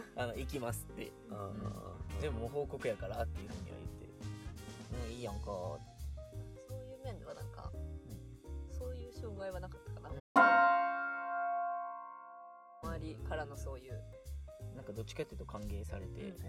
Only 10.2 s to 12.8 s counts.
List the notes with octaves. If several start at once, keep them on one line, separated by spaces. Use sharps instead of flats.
C5 F5 A#5 C#6